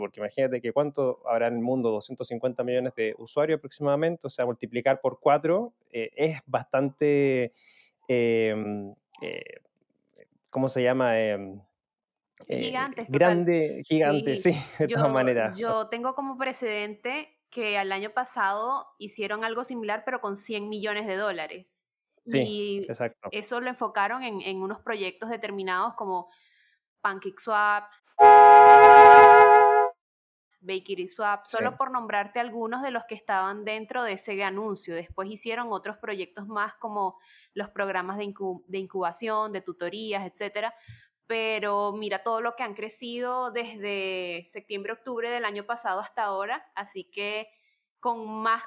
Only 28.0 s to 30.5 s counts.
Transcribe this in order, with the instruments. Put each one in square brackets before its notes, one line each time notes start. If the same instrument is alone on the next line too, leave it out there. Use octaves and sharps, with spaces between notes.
[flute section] G#4 B4 F5 G#5